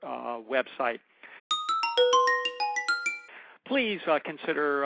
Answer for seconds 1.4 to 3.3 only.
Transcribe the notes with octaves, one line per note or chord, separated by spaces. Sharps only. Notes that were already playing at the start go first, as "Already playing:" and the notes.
D#6
E6
A#5
B4
C6
A#6
F7
G#5
B6
F6
D7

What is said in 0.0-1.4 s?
uh, website